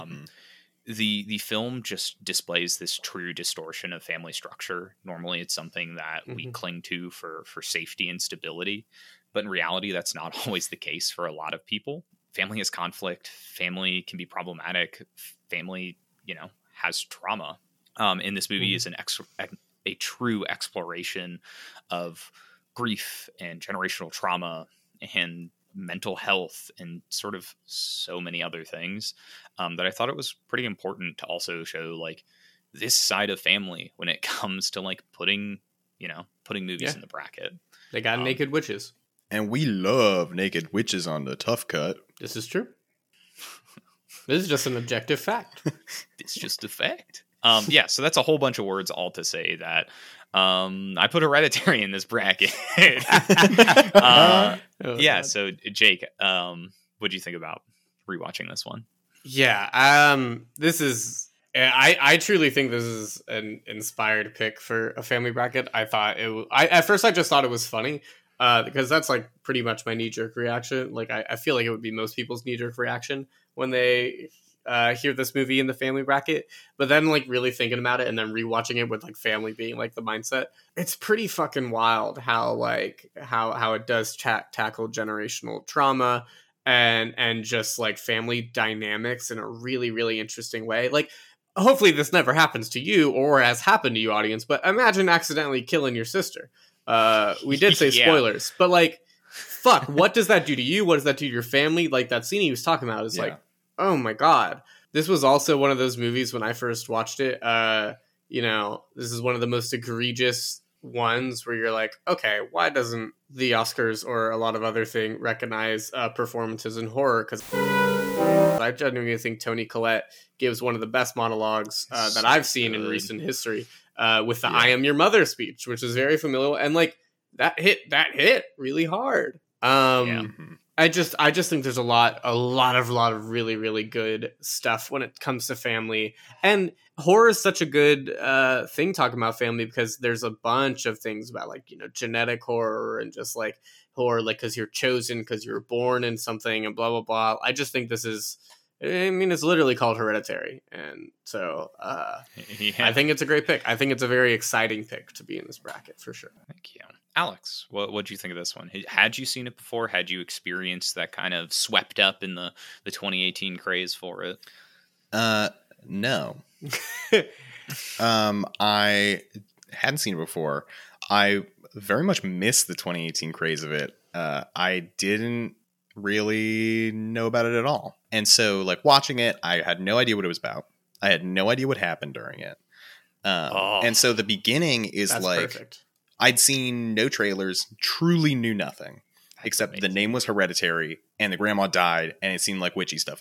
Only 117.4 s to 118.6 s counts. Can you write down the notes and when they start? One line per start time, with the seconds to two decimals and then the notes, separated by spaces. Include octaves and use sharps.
117.52 C#3 G3 G#4 A#4 B4
118.17 E3 G3 C4 D#4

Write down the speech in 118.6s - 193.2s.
i genuinely think toni collette gives one of the best monologues uh, that i've seen in recent history uh, with the Yeah. i am your mother speech which is very familiar and like that hit that hit really hard. Um Yeah. I just I just think there's a lot a lot of lot of really really good stuff when it comes to family. And horror is such a good uh thing talking about family because there's a bunch of things about like you know genetic horror and just like horror like because you're chosen because you're born in something and blah blah blah. I just think this is I mean it's literally called hereditary. And so uh Yeah, I think it's a great pick. I think it's a very exciting pick to be in this bracket for sure. Thank you. Alex, what what do you think of this one? Had you seen it before? Had you experienced that kind of swept up in the the 2018 craze for it? Uh, no. Um, I hadn't seen it before. I very much missed the 2018 craze of it. Uh, I didn't really know about it at all. And so, like, watching it, I had no idea what it was about. I had no idea what happened during it. Um, Oh. And so the beginning is that's like perfect I'd seen no trailers, truly knew nothing except the name was hereditary and the grandma died and it seemed like witchy stuff